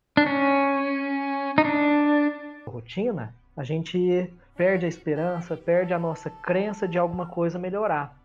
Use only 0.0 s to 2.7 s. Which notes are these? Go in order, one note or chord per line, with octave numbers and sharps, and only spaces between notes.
D4
C#4
D#4
D4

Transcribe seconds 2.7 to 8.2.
rotina, a gente perde a esperança, perde a nossa crença de alguma coisa melhorar.